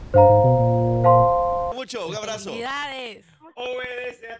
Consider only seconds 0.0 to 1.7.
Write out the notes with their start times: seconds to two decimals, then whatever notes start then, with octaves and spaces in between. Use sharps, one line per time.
0.14 G2 C5 F5 A#5
0.29 G#2
0.44 B2
0.59 A#2
1.04 C5 F5 A5 C6